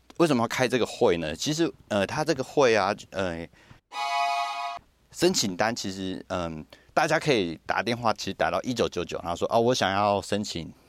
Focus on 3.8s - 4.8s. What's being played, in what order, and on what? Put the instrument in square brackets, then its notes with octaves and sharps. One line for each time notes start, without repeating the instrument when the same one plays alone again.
[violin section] F5 G#5 B5 C#6 D#6